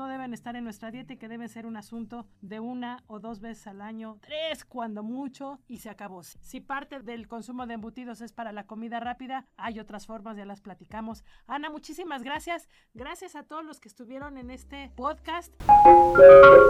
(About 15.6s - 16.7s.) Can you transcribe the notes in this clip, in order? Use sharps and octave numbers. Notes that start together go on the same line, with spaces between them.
G#5
F4 C5 G#5
G4 C#5 F6
D#6
C#6 F6
F4 G#4 C5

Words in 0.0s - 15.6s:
no deben estar en nuestra dieta y que debe ser un asunto de una o dos veces al año, tres cuando mucho, y se acabó. Si parte del consumo de embutidos es para la comida rápida, hay otras formas, ya las platicamos. Ana, muchísimas gracias. Gracias a todos los que estuvieron en este podcast.